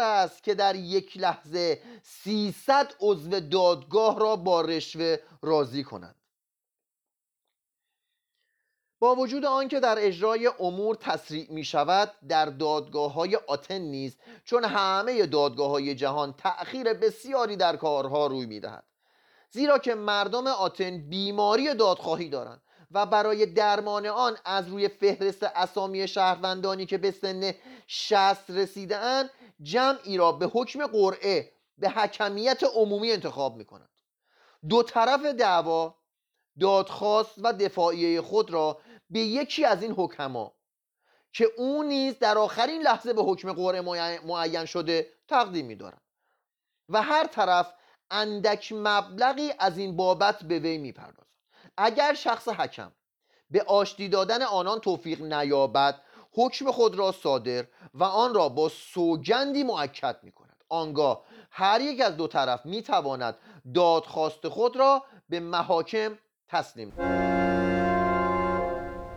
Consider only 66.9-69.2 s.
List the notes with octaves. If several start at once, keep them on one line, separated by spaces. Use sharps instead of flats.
F#2 C#4 F4 C5 F5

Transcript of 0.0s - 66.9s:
است که در یک لحظه 300 عضو دادگاه را با رشوه راضی کنند با وجود آنکه در اجرای امور تسریع می شود در دادگاه های آتن نیز چون همه دادگاه های جهان تأخیر بسیاری در کارها روی می دهد زیرا که مردم آتن بیماری دادخواهی دارند. و برای درمان آن از روی فهرست اسامی شهروندانی که به سن 60 رسیده جمعی را به حکم قرعه به حکمیت عمومی انتخاب می کنند دو طرف دعوا دادخواست و دفاعیه خود را به یکی از این حکما که او نیز در آخرین لحظه به حکم قرعه معین شده تقدیم می دارند و هر طرف اندک مبلغی از این بابت به وی می‌پردازد. اگر شخص حکم به آشتی دادن آنان توفیق نیابد حکم خود را صادر و آن را با سوگندی معکد می کند آنگاه هر یک از دو طرف می تواند دادخواست خود را به محاکم تسلیم